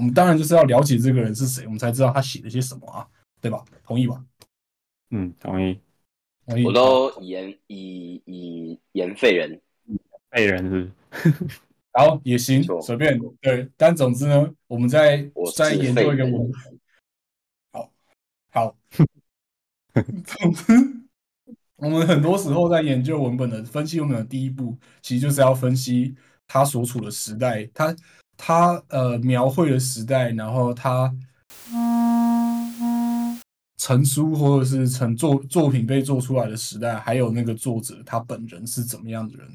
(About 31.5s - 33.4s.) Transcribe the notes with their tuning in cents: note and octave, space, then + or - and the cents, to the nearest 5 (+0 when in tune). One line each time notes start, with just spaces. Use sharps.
A#3 +10
A#3 +25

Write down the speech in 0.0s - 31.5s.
我们当然就是要了解这个人是谁，我们才知道他写了些什么啊，对吧？同意吧？嗯，同意。同意。我都言以以言废人，废人是。好，也行，随便。对，但总之呢，我们在在研究一个文。好，好。总之。我们很多时候在研究文本的分析文本的第一步，其实就是要分析他所处的时代，他他呃描绘的时代，然后他